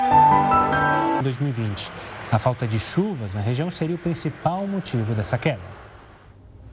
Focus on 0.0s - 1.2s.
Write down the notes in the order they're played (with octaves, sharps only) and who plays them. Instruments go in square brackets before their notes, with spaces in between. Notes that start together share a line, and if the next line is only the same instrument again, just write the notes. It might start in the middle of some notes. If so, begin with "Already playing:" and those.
Already playing: [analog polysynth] B3 [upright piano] G5
[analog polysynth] D3 [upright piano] A5
[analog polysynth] G3 [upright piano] B5
[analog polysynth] D3 [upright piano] E6
[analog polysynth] C#4 [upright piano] G6
[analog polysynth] E4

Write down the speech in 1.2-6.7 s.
2020. A falta de chuvas na região seria o principal motivo dessa queda.